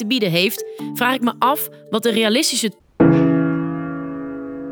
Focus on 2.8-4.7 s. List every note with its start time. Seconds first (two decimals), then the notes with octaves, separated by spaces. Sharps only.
3.00 C#3 E3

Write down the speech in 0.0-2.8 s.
te bieden heeft, vraag ik me af wat de realistische